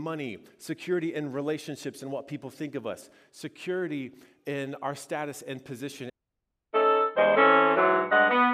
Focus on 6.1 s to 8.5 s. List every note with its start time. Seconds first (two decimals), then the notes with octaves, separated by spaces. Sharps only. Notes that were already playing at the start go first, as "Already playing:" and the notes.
6.73 C#4 D#4 A4
7.16 E2 G2 G#3 C5 D#5
7.36 E3 C4 C#4 A4
7.76 G#2 E3 F#3
8.11 G2 G#3 D#5 F#5
8.30 B3